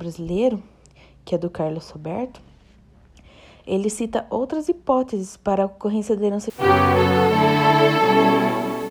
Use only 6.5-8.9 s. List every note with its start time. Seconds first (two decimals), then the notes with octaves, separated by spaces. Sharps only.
6.60 F#2 C#3 F#3 B3 G4
6.96 A4
7.31 D3 A3 E4
8.01 B2 G3 C#4 E4